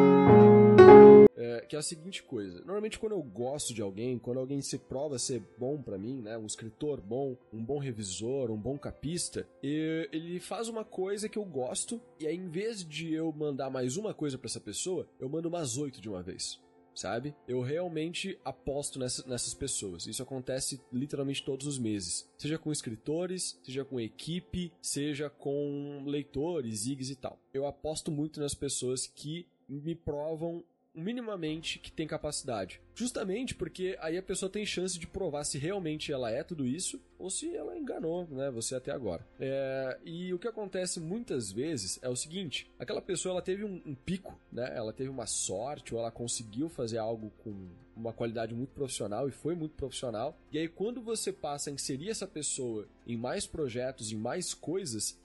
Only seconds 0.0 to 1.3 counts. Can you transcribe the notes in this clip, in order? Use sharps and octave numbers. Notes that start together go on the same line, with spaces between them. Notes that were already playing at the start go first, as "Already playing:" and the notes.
Already playing: C#3 F#3 G#4
A#2 G#3
F#4
C#3 G#3 G#4